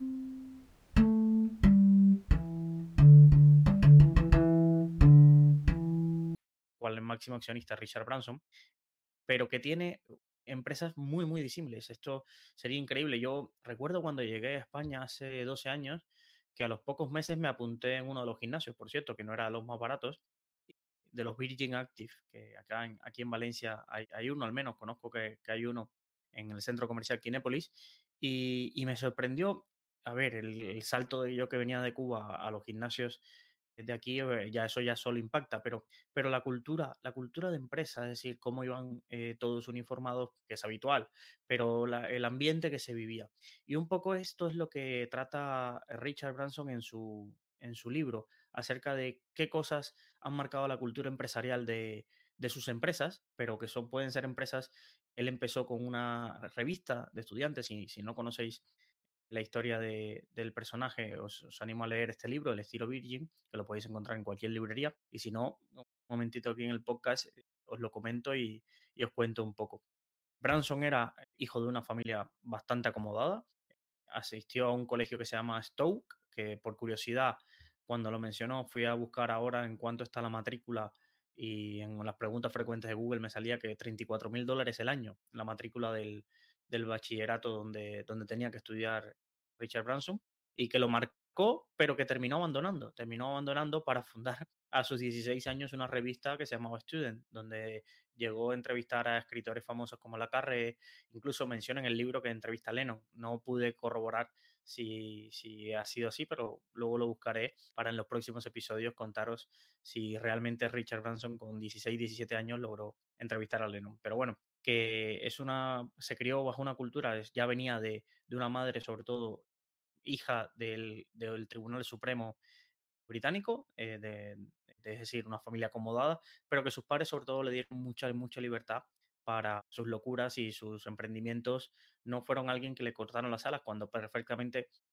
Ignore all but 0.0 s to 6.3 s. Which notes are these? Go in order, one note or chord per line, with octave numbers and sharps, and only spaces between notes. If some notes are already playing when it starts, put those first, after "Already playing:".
Already playing: C4
A3
G3
E3
D3
D3
G3
D3
E3
E3
E3
D3
E3